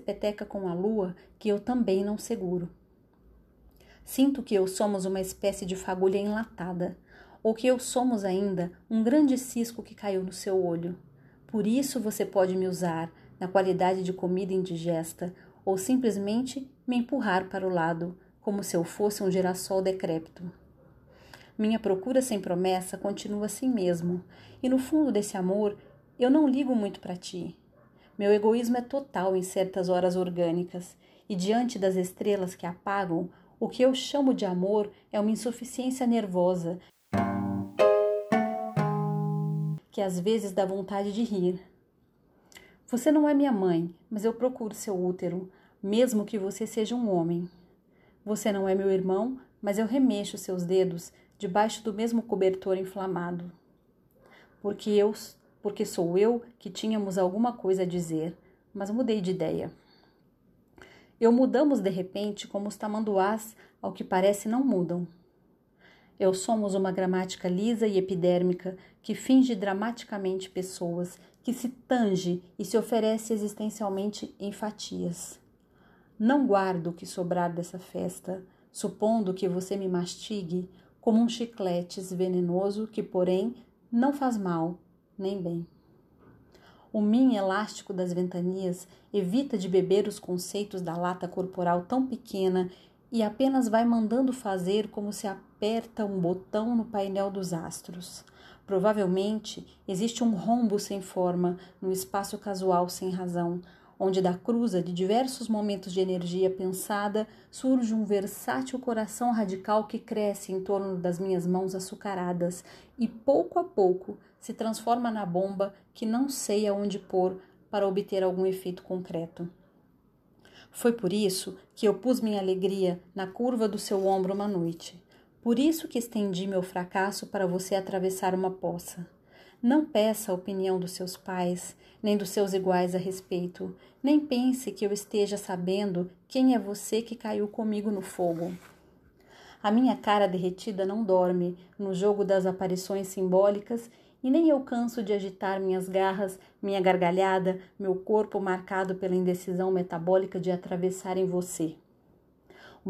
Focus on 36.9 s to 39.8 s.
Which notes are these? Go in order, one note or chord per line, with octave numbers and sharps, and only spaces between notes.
G2 A#2
G#4 C5 D#5
A3 F#5
D#3 G#3